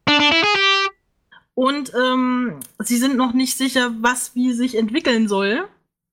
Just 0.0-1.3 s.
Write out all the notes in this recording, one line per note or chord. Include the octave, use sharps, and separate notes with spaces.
D4
D4
E4
G#4
G4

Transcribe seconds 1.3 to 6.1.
Und ähm, sie sind noch nicht sicher, was wie sich entwickeln soll.